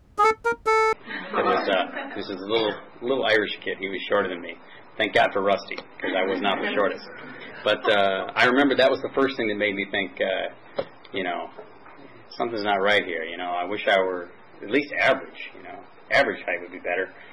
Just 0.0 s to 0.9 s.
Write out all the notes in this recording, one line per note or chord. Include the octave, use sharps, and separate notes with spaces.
G#4
A4
A#4
A4